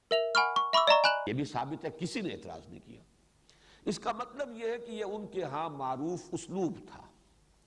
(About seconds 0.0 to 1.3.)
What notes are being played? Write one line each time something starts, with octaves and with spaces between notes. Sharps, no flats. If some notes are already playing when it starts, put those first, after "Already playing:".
A#4 E5 F7
F#5 G#5 B5 C#6 F6
C#6
E5 B5 C#6 D6 E6
D5 D#5 A#5 C#6
G#5 B5 F#6 E7 F#7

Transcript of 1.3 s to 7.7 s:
یہ بھی ثابت ہے، کسی نے اعتراض نہیں کیا۔ اس کا مطلب یہ ہے کہ یہ ان کے ہاں معروف اسلوب تھا۔